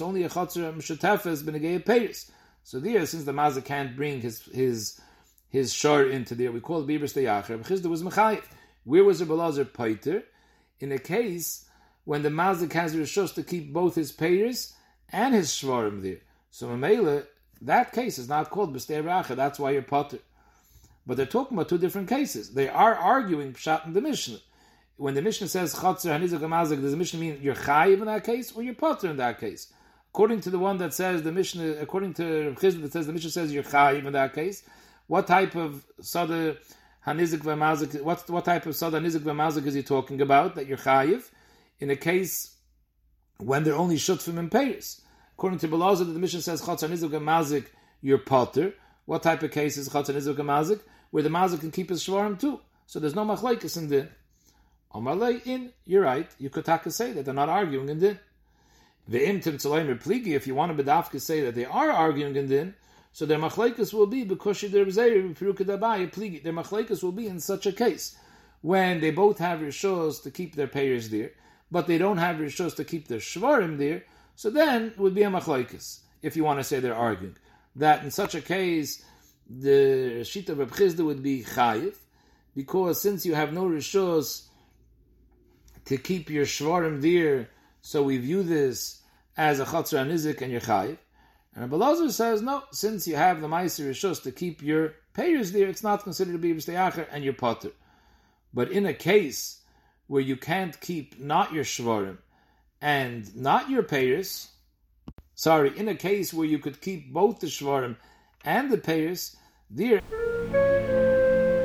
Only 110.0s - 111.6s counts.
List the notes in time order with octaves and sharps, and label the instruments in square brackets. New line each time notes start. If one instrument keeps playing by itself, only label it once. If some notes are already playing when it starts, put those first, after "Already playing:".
[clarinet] A4
[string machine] A2 F3 A3 C#4 [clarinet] A#4
[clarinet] C#5
C5